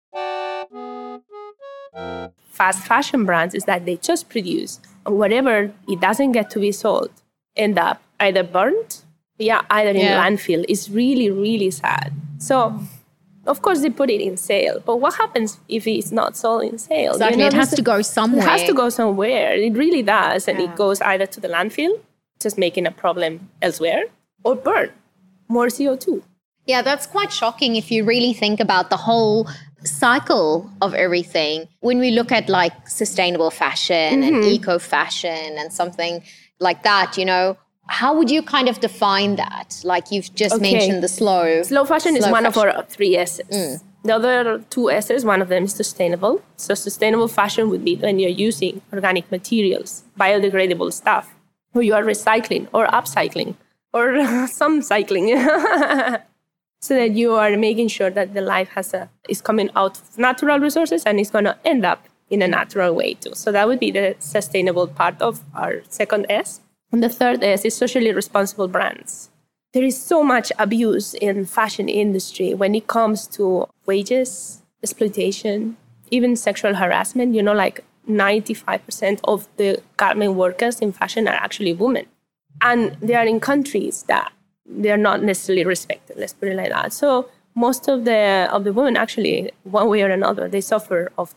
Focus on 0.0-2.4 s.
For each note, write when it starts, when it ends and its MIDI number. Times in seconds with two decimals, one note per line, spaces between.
0.15 0.62 66
0.15 0.62 74
0.15 0.62 78
0.15 0.62 79
0.15 0.62 81
0.73 1.15 59
0.73 1.15 68
1.31 1.49 68
1.61 1.86 73
1.95 2.25 41
1.95 2.25 53
1.95 2.25 70
1.95 2.25 76
1.95 2.25 79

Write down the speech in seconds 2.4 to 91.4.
fast fashion brands is that they just produce whatever it doesn't get to be sold end up either burnt yeah either in yeah. landfill. It's really really sad. So of course they put it in sale but what happens if it's not sold in sale? Exactly. You know, it has to go somewhere it has to go somewhere. It really does and yeah. it goes either to the landfill just making a problem elsewhere or burn more co2 yeah, that's quite shocking if you really think about the whole cycle of everything. When we look at like sustainable fashion mm-hmm. and eco fashion and something like that, you know, how would you kind of define that? Like you've just okay. mentioned the slow. Slow fashion slow is one fashion. of our three S's. Mm. The other two S's, one of them is sustainable. So sustainable fashion would be when you're using organic materials, biodegradable stuff, or you are recycling or upcycling or some cycling. so that you are making sure that the life has a is coming out of natural resources and it's going to end up in a natural way too. So that would be the sustainable part of our second S. And the third S is socially responsible brands. There is so much abuse in fashion industry when it comes to wages, exploitation, even sexual harassment. You know, like 95% of the garment workers in fashion are actually women. And they are in countries that they're not necessarily respected. Let's put it like that. So most of the of the women actually, one way or another, they suffer of